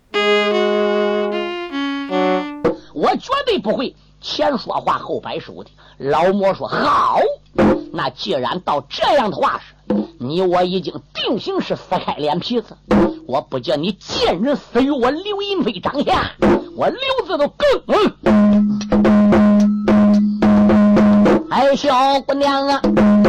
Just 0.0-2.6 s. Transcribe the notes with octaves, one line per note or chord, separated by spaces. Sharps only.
G#3 G#4
F#4
F4
C#4
F#3 D4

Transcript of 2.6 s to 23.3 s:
我绝对不会前说话后摆手的。老魔说好，那既然到这样的话是，你我已经定性是撕开脸皮子，我不叫你见人死于我刘银飞掌下，我刘字都更。哎，小姑娘啊，